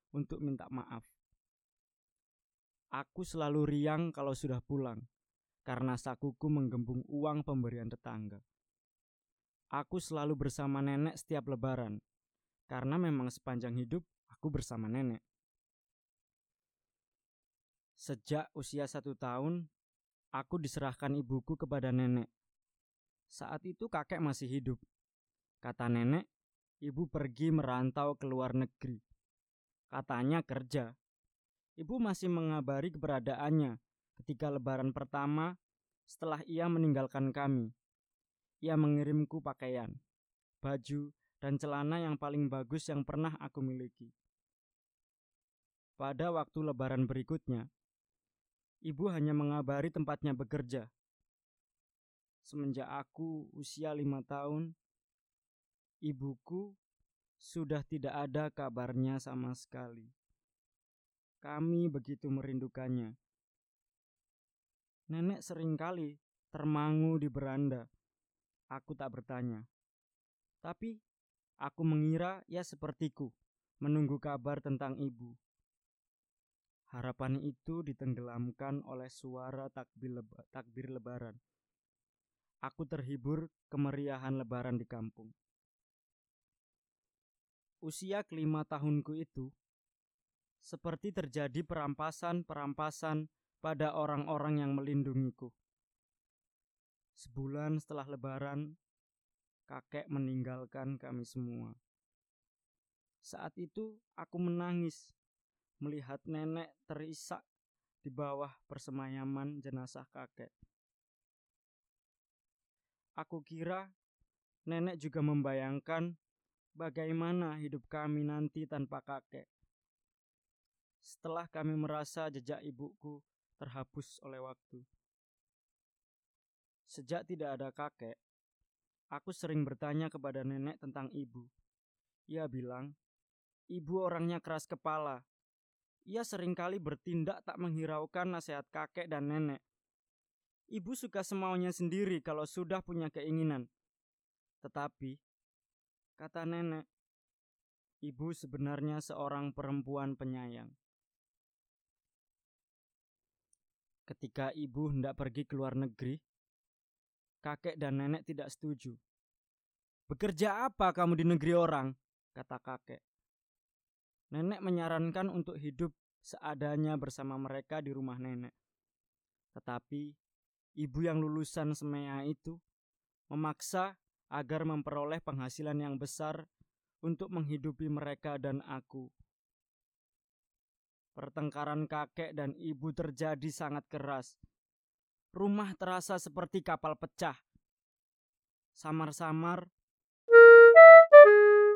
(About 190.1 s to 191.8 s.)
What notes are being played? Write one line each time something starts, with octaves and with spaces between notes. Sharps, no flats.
A#4
E5
D5
G#4